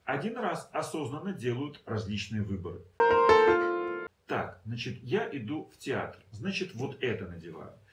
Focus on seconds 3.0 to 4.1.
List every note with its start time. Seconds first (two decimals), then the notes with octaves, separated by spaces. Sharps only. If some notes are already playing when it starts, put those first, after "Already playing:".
Already playing: A#4 C5
3.11 A#4
3.29 A4
3.48 F4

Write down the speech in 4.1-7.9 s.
Так, значит, я иду в театр, значит, вот это надеваю.